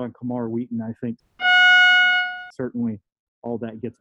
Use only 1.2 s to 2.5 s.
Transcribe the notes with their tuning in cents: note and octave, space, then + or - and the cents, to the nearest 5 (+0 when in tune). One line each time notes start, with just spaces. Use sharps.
F#5 -30